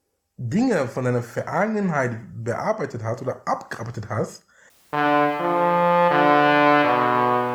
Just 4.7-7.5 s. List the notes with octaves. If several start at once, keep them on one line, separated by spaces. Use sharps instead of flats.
D3
F3
D3
B2